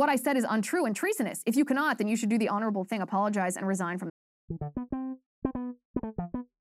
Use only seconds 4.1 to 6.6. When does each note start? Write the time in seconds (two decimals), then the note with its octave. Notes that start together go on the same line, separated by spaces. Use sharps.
4.50 E3
4.61 D3
4.77 B3
4.92 C4
5.45 C4
5.55 B3
5.96 B3
6.03 A3
6.18 F3
6.34 B3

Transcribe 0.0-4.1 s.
what I said is untrue and treasonous. If you cannot, then you should do the honorable thing, apologize, and resign from